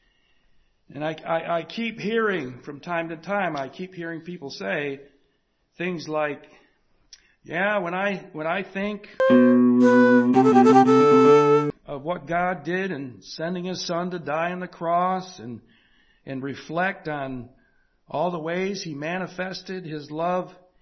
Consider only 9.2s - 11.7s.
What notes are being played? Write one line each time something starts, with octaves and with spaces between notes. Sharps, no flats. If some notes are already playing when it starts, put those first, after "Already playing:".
Already playing: C5
B2
B4
C3 G4
A4
B2 G4
A4
C3 G4
C3 A4
D3
C3
D3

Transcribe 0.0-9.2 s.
And I, I, I keep hearing from time to time, I keep hearing people say things like, yeah, when I, when I think